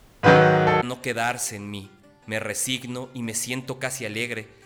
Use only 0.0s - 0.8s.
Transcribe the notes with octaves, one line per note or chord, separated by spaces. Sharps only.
G#2 D#3 F#3 B4
A4